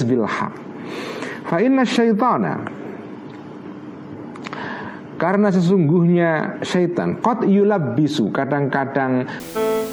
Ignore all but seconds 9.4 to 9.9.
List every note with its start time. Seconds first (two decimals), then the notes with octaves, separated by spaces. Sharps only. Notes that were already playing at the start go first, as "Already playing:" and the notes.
Already playing: E2
9.55 A3 C4